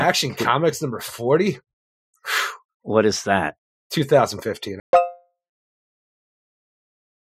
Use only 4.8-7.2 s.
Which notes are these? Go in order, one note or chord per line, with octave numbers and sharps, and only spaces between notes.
C5 F5 D#6 E7